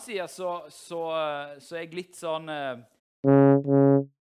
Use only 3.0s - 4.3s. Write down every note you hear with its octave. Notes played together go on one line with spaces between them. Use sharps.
C#3
C#3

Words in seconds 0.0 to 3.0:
side så, så, så er jeg litt sånn eh,